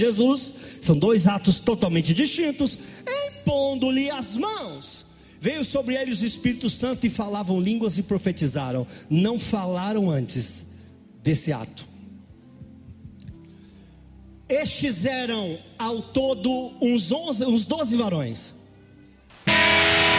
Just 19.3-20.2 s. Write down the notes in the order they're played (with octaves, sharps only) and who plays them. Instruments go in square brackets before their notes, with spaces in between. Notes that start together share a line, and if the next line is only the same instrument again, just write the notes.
[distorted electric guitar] G#3 E4